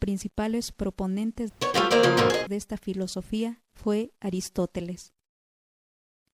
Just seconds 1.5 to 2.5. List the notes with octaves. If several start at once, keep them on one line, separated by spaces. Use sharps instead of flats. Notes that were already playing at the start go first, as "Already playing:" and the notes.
B3 C#5
G3 A3 F4 G4
E2 D#3 A#3 C4 D5
C#3 F3 A#3 F4
E2 G#2 B2 D3 A#3 B3
G#4 D#5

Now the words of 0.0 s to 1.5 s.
principales proponentes